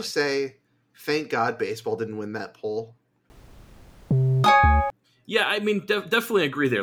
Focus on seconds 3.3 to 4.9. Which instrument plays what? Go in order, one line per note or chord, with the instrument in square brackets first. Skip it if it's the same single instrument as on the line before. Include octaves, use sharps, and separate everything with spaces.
[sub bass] C3
[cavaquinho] C#5 G#5 D#6
[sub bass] D2